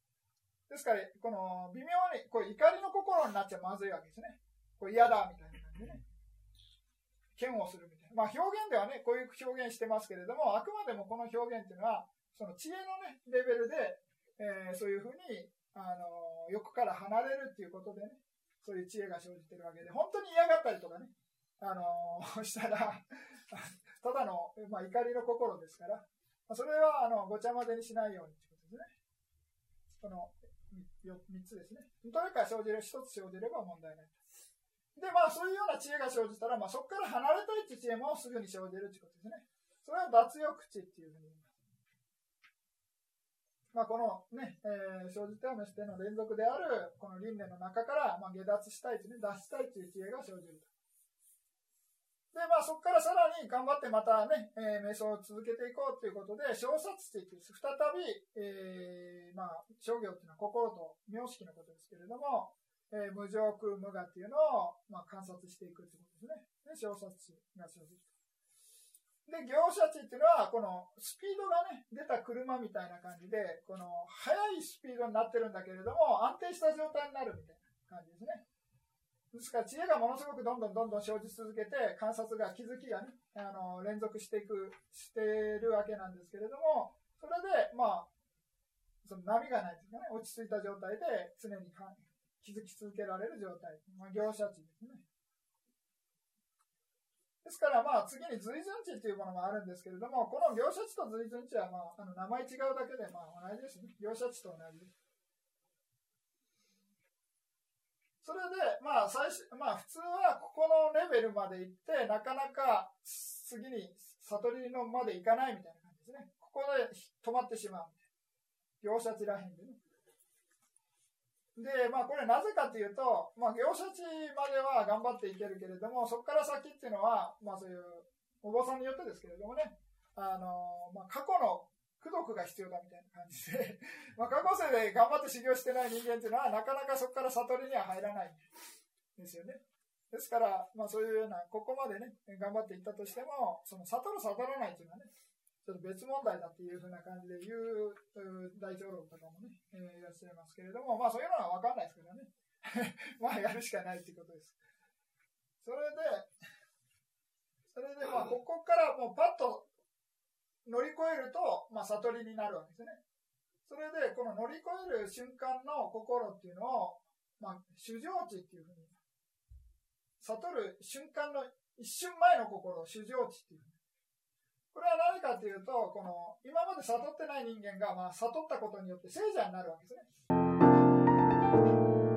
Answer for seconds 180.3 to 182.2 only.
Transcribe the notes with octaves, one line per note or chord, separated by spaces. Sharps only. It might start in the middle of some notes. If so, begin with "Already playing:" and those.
Already playing: F2 C3 F3 D#5 G5 A5
C3 F3 A#3 D4 A5
A#5
A5
A5
G5
A#2 A3 D#4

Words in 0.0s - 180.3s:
ですから、この、微妙に、こう、怒りの心になっちゃまずいわけですね。こう、嫌だ、みたいな感じでね。嫌悪するみたいな。まあ、表現ではね、こういう表現してますけれども、あくまでもこの表現っていうのは、その知恵のね、レベルで、えー、そういうふうに、あの、欲から離れるっていうことでね、そういう知恵が生じてるわけで、本当に嫌がったりとかね、あの、したら、ただの、まあ、怒りの心ですから、それは、あの、ごちゃ混ぜにしないようにということですね。この 3つですね。どれか生じる、1つ生じれば問題ない。で、まあ、そういうような知恵が生じたら、まあ、そこから離れたいっていう知恵もすぐに生じるということですね。それは脱欲知っていうふうに言います。まあ、このね、えー、生じてはめしての連続である、この輪廻の中から、まあ、下脱したいとね、脱したいという知恵が生じると。で、まあそこからさらに頑張ってまたね、えー、瞑想を続けていこうということで、小殺地って再び、えー、まあ、商業っていうのは心と名式のことですけれども、えー、無常空無我っていうのを、まあ、観察していくということですね。で、小殺が生じるで、業者地っていうのは、このスピードがね、出た車みたいな感じで、この速いスピードになってるんだけれども、安定した状態になるみたいな感じですね。ですから知恵がものすごくどんどんどんどん生じ続けて、観察が、気づきがね、あの、連続していく、してるわけなんですけれども、それで、まあ、その波がないというかね、落ち着いた状態で常に気づき続けられる状態。まあ、業者値ですね。ですから、まあ、次に随順値というものがあるんですけれども、この業者値と随順値は、まあ、あの名前違うだけで、まあ、同じですね。業者値と同じです。それで、まあ、最初、まあ、普通はここのレベルまで行って、なかなか次に悟りのまで行かないみたいな感じですね。ここで止まってしまう。業者地らへんでね。で、まあ、これなぜかというと、まあ、業者地までは頑張っていけるけれども、そこから先っていうのは、まあ、そういう、お坊さんによってですけれどもね、あの、まあ、過去の功徳が必要だみたいな感じでまあ過去世で頑張って修行してない人間っていうのは、なかなかそこから悟りには入らないんですよね。ですから、まあそういうような、ここまでね、頑張っていったとしても、その悟る悟らないっていうのはね、ちょっと別問題だっていうふうな感じで言う大長老とかもね、えー、いらっしゃいますけれども、まあそういうのはわかんないですけどね。まあやるしかないっていうことです。それで、それでまあここからもうパッと乗り越えると、まあ、悟りになるわけですね。それで、この乗り越える瞬間の心っていうのを、まあ、主情値っていうふうに、悟る瞬間の一瞬前の心を主情値っていうふうに。これは何かっていうと、この、今まで悟ってない人間が、まあ、悟ったことによって聖者になるわけですね。